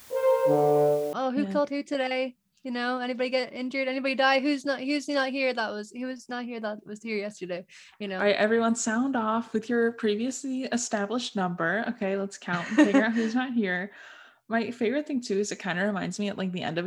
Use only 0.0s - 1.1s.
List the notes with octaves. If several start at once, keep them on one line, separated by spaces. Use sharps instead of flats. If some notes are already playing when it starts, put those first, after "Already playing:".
A#4 C5
D3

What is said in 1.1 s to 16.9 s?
Oh, who Yeah. killed who today? You know, anybody get injured? Anybody die? Who's not who's not here that was who was not here that was here yesterday? You know. All right, everyone, sound off with your previously established number. Okay, let's count and figure out who's not here. My favorite thing too is it kind of reminds me at like the end of